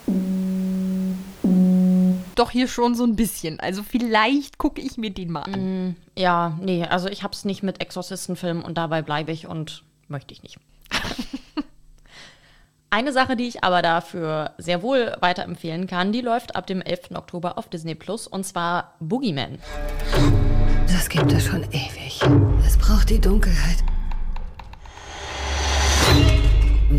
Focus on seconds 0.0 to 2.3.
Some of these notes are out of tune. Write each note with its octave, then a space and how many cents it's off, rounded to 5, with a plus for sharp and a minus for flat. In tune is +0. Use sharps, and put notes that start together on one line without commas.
F#3 +25
F#3 -10